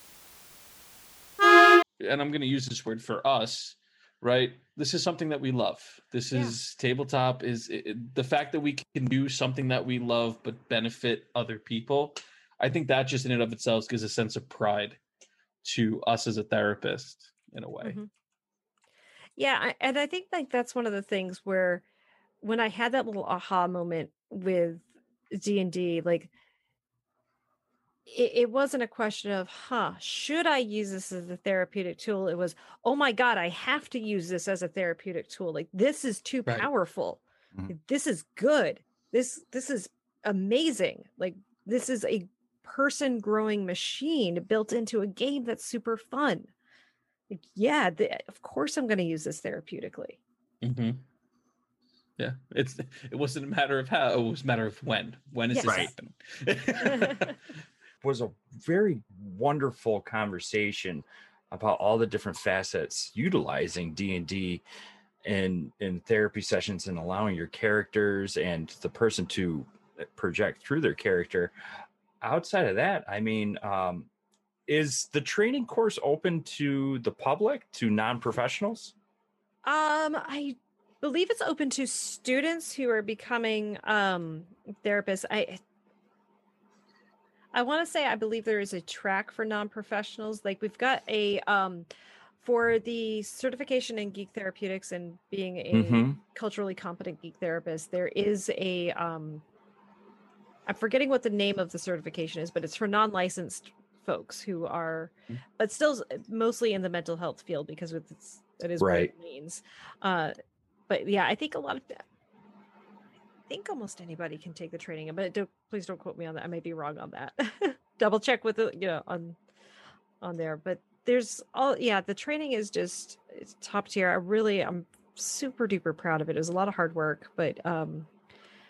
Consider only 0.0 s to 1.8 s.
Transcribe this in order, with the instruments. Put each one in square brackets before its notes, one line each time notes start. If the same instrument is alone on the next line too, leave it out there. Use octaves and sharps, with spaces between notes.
[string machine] F4 [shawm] G#4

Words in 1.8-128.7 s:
and I'm going to use this word for us, right? This is something that we love. This Yeah. is tabletop is it, the fact that we can do something that we love but benefit other people. I think that just in and of itself gives a sense of pride to us as a therapist in a way. Mhm. Yeah, I, and I think like that's one of the things where when I had that little aha moment with D and D, like it, it wasn't a question of, huh, should I use this as a therapeutic tool? It was, oh my god, I have to use this as a therapeutic tool. Like this is too Right. powerful. Mhm. This is good. This this is amazing. Like this is a person growing machine built into a game that's super fun like yeah the, of course i'm going to use this therapeutically hmm Yeah, it's it wasn't a matter of how; it was a matter of when. When is Yes. this Right. happening? was a very wonderful conversation about all the different facets utilizing D&D in in therapy sessions and allowing your characters and the person to project through their character. Outside of that i mean um is the training course open to the public to non-professionals? Um i believe it's open to students who are becoming um therapists. I i want to say i believe there is a track for non-professionals like we've got a um for the certification in geek therapeutics and being a Mhm. culturally competent geek therapist there is a um i'm forgetting what the name of the certification is but it's for non-licensed folks who are Mm. but still mostly in the mental health field because it's that is Right. what it means uh but yeah i think a lot of think almost anybody can take the training but don't, please don't quote me on that. I may be wrong on that. Double check with the you know on on there but there's all yeah the training is just top tier. I really i'm super duper proud of it. It was a lot of hard work but um